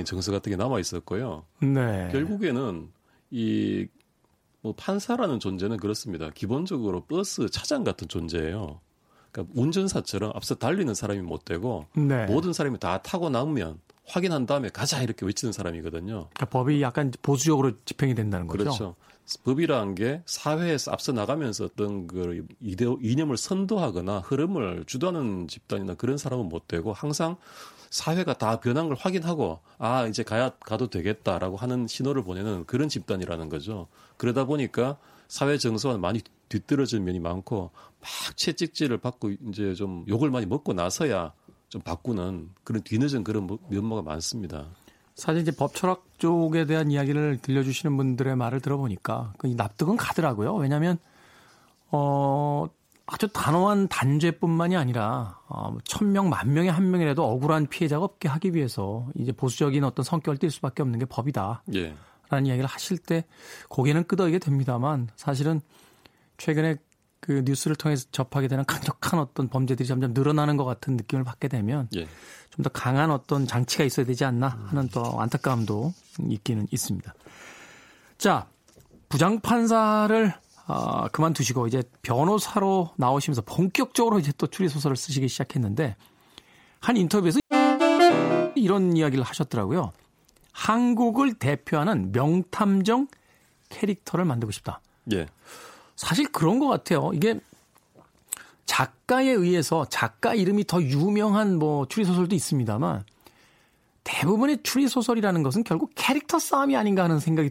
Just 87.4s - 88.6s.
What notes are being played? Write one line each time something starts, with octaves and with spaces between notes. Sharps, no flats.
C4 D4
D4 E4
F4
C3 E3 G#3 B3 D4 E4
D#4 F4